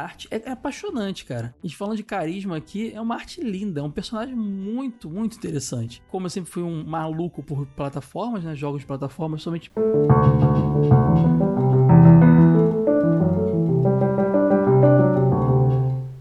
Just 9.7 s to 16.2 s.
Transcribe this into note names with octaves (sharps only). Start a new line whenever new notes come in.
A3
D3
D2
D2
D2
D2
D3
D2
E2
B3
G3
C3
C3
E2
E2
B3
E3
A3
A3
D4
E3
F#2
A3
E3
C3
G3
G3
G3
D4
G3
C3
D4
F#3
C3
D2
C3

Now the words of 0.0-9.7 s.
arte, é, é apaixonante, cara. A gente falando de carisma aqui, é uma arte linda, é um personagem muito, muito interessante. Como eu sempre fui um maluco por plataformas, né, jogos de plataformas, principalmente,